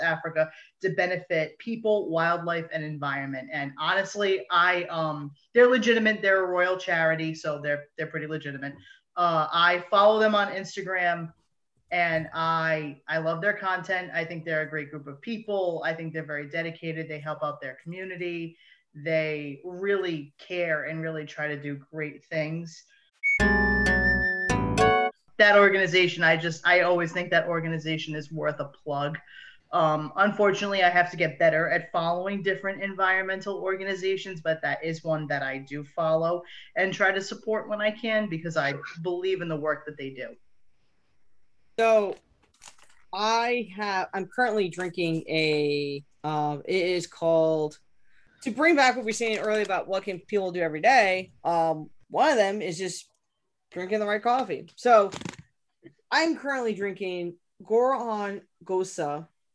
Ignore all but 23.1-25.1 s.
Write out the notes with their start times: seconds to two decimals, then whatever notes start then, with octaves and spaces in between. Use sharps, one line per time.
23.24 C#7
23.40 B1 B2 G3 G#3 A6
23.86 F#3
24.49 A1 G2 B3
24.78 A3 C#5 F#5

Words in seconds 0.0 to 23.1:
africa to benefit people, wildlife, and environment. And honestly, I um they're legitimate. They're a royal charity, so they're they're pretty legitimate. Uh, I follow them on Instagram, and I I love their content. I think they're a great group of people. I think they're very dedicated. They help out their community. They really care and really try to do great things.